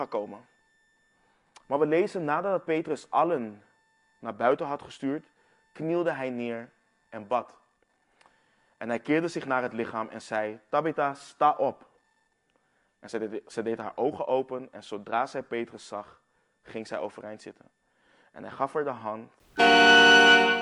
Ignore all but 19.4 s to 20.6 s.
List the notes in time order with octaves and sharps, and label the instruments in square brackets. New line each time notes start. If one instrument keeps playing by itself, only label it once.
[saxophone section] G2 F#3 A#3 [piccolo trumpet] F#6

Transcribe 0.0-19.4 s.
ga komen. Maar we lezen nadat Petrus allen naar buiten had gestuurd, knielde hij neer en bad. En hij keerde zich naar het lichaam en zei: Tabitha, sta op. En zij deed, deed haar ogen open en zodra zij Petrus zag, ging zij overeind zitten. En hij gaf haar de hand